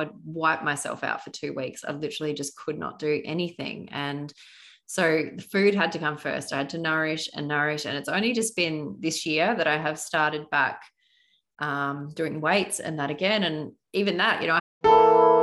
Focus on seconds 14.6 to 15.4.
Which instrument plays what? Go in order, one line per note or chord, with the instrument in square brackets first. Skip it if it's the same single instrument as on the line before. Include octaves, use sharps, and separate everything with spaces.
[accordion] E3 A#3 E4 [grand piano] A4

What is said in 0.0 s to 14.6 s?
would wipe myself out for two weeks. I literally just could not do anything. And so the food had to come first. I had to nourish and nourish. And it's only just been this year that I have started back um, doing weights and that again. And even that, you know, I